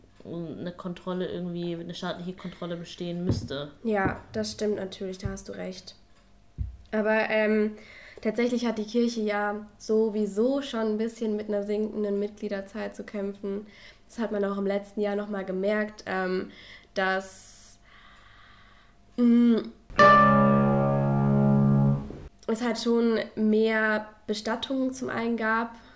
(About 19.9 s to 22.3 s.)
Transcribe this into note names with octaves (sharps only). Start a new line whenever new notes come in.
C#2 G#3 D5